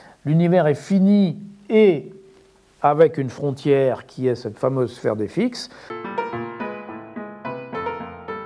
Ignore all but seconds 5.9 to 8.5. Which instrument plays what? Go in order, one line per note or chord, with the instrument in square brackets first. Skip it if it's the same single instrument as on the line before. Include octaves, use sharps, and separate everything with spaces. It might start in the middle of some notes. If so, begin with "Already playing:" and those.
Already playing: [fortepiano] A#2 A4
G3
A#4
A#2
G#3 B4
A2
G#3
C3 B4
F2 A4
A#4
F2
G3 A4